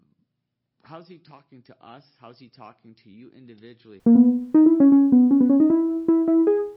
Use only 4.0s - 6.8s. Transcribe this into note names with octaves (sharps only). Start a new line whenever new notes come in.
A#3
B3
D#4
E4
C#4
C#4
B3
C#4
B3
C#4
D#4
E4
E4
E4
G#4